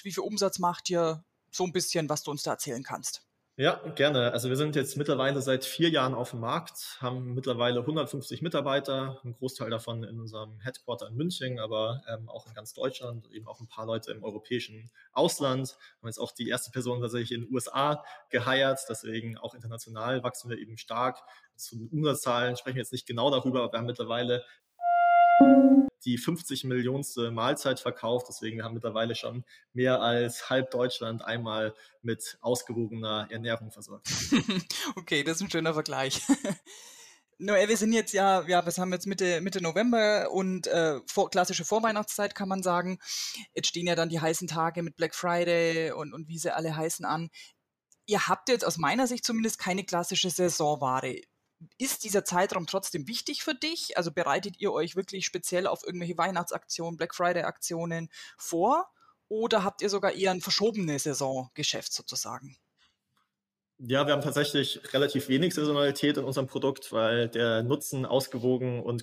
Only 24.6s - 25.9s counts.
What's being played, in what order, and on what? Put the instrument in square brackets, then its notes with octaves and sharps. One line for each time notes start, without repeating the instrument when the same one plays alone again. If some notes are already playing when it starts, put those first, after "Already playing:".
[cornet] F5
[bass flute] C4 [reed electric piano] C#4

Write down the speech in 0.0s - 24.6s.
Wie viel Umsatz macht ihr? So ein bisschen, was du uns da erzählen kannst. Ja, gerne. Also wir sind jetzt mittlerweile seit vier Jahren auf dem Markt, haben mittlerweile 150 Mitarbeiter, ein Großteil davon in unserem Headquarter in München, aber ähm, auch in ganz Deutschland, eben auch ein paar Leute im europäischen Ausland. Haben jetzt auch die erste Person tatsächlich in den USA geheiert, deswegen auch international wachsen wir eben stark zu den Umsatzzahlen sprechen wir jetzt nicht genau darüber, aber wir haben mittlerweile